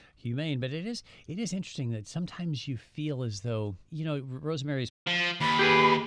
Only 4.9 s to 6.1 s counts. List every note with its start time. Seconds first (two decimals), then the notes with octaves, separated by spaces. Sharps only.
5.07 F3
5.41 D#2 B5
5.59 G4 G#4 B4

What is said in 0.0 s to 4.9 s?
humane. But it is it is interesting that sometimes you feel as though you know Rosemary's